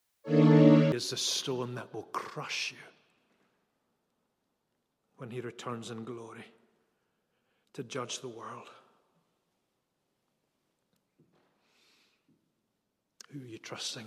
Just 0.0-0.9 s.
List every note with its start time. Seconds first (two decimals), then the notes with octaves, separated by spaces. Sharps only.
0.23 D#3 A#3 D4 D#4 A4 C#5